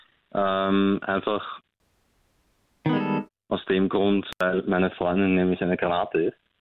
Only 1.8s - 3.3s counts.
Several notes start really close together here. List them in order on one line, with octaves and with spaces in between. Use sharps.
D#3 B3 G#3 G3 A4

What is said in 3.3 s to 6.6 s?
aus dem Grund, weil meine Freundin nämlich eine Granate ist.